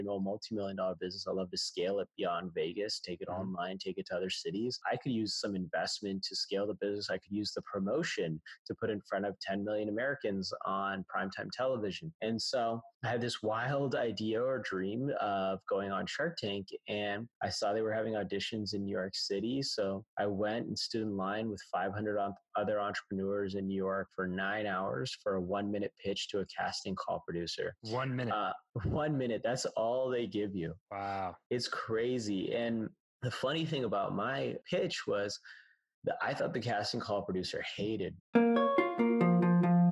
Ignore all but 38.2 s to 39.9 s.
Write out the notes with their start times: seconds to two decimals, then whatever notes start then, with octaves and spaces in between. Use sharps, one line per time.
38.35 A#3
38.56 C#5
38.78 F4
38.99 A#3
39.21 F3
39.42 F3
39.63 F3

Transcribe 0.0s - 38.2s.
into a multi million dollar business. I love to scale it beyond Vegas, take it mm-hmm. online, take it to other cities. I could use some investment to scale the business. I could use the promotion to put in front of 10 million Americans on primetime television. And so I had this wild idea or dream of going on Shark Tank, and I saw they were having auditions in New York City. So I went and stood in line with 500 other entrepreneurs in New York for nine hours for a one minute pitch to a casting call producer. One minute. Uh, one minute. That's all they give you. Wow. It's crazy. And the funny thing about my pitch was that I thought the casting call producer hated